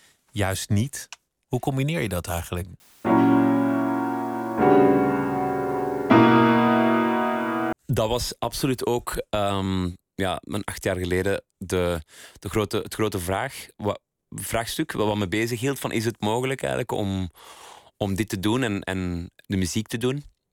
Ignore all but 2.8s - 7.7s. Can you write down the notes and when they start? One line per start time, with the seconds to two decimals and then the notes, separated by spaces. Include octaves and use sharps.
3.05 A#2 F#3 C#4 E4
4.58 D2 C#3 G3 B3 F#4
6.10 B2 A#3 E4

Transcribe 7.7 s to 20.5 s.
Dat was absoluut ook, ehm, ja, mijn acht jaar geleden, de, de grote, het grote vraag, wat, vraagstuk wat me bezig hield: van is het mogelijk eigenlijk om, om dit te doen en, en de muziek te doen